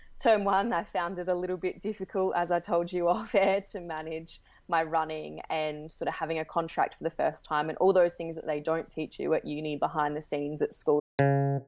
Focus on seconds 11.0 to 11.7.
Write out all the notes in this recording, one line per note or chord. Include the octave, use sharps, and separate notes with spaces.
C#3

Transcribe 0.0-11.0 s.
term one, I found it a little bit difficult, as I told you off air, to manage my running and sort of having a contract for the first time and all those things that they don't teach you at uni behind the scenes at school